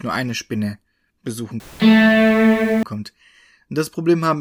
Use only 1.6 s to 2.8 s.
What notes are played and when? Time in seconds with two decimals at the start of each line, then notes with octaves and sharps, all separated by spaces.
1.82 A3